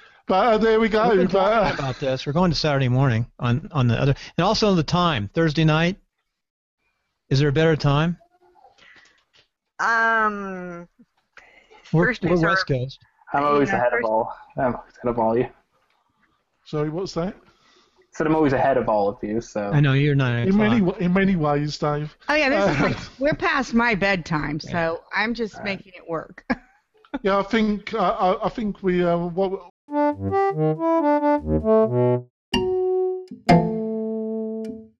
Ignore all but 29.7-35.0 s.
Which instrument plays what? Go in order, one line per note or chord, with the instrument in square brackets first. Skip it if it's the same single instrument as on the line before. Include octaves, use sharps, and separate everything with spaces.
[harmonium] D4
G2
G4
D#3
E4
D4
D4
D#2
A3
B2
[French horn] F#4 [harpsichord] A#5
[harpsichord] E3 F3 [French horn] A3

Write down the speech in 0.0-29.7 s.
But uh, there we go. We've been But, uh, about this. We're going to Saturday morning on on the other, and also the time. Thursday night. Is there a better time? Um, We're, Thursdays we're West Coast. I'm always Yeah, ahead of all. I'm always ahead of all you. sorry, what's that? Said I'm always ahead of all of you. So I know you're nine In many o'clock. in many ways, Dave. oh yeah this is Uh, like we're past my bedtime so i'm just making it work Yeah, I think uh, I, I think we uh, what